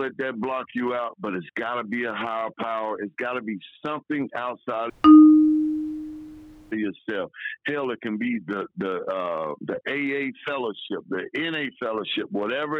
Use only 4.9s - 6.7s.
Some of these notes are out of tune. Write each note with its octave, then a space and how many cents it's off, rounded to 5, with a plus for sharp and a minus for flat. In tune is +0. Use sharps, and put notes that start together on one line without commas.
D#4 -20